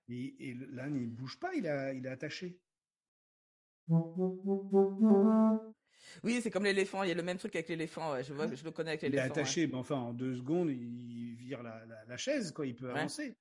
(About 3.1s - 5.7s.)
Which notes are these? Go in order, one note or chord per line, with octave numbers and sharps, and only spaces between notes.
E3
F#3
G3
G3
A3
G3
A3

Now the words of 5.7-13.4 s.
Oui, c'est comme l'éléphant. Il y a le même truc avec l'éléphant. Je vois, je le connais avec l'éléphant. Il est attaché, mais enfin, en deux secondes, il vire la, la, chaise, quoi. Il peut avancer.